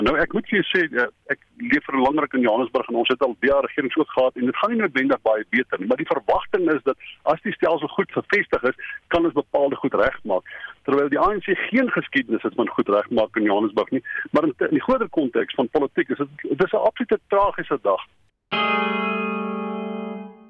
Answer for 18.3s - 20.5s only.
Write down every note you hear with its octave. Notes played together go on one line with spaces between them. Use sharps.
G3 A3 G#4 D#5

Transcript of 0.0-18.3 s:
Nou ek moet vir jou sê eh, ek leef vir langer in Johannesburg en ons het al baie regerings ook gehad en dit gaan nie noodwendig baie beter nie, maar die verwagting is dat as die stelsel goed gevestig is, kan ons bepaalde goed regmaak. Terwyl die ANC geen geskiedenis het van goed regmaak in Johannesburg nie, maar in, in die groter konteks van politiek is dit dis 'n absolute tragiese dag